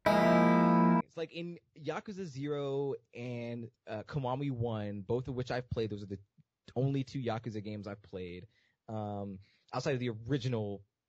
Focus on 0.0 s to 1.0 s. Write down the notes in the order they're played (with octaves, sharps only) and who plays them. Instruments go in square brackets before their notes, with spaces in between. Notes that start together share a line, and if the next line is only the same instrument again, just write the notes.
[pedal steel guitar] F3 A#3 E4 [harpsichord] G#3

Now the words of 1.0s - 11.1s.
It's like in Yakuza 0 and uh, Kiwami 1, both of which I've played. Those are the only two Yakuza games I've played. Um, outside of the original